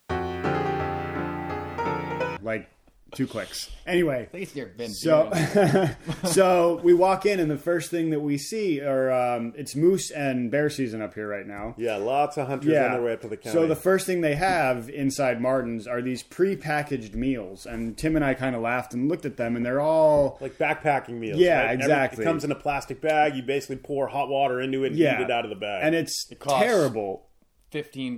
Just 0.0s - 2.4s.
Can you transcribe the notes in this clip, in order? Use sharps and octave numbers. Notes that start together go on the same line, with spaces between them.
F2 F#4
D3 F3 G4
G#4
G4
F2
D3 F3
F2 G#4
A#4
D3 F3 A4
A#4
B4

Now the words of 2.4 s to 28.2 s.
like two clicks. Anyway, at least you've so so we walk in, and the first thing that we see are um, it's moose and bear season up here right now. Yeah, lots of hunters Yeah. on their way up to the county. So the first thing they have inside Martin's are these pre-packaged meals, and Tim and I kind of laughed and looked at them, and they're all like backpacking meals. Yeah, right? Every- exactly. it comes in a plastic bag. You basically pour hot water into it and yeah, eat it out of the bag. and it's costs- terrible. fifteen